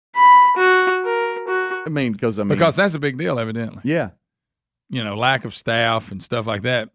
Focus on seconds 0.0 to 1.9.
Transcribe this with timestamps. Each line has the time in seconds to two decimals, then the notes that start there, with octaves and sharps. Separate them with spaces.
0.15 B5
0.57 F#4
1.05 A#4
1.48 F#4